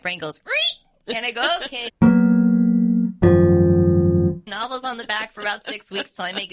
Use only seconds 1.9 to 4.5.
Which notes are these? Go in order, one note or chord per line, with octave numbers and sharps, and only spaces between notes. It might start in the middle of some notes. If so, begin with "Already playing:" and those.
F#3 A#3 B3
G#1 F#2 F3